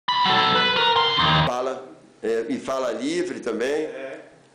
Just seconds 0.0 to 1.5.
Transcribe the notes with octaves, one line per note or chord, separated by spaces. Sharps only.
C2 B5
F#3 A4
B4
A#4
D3 C6
D#2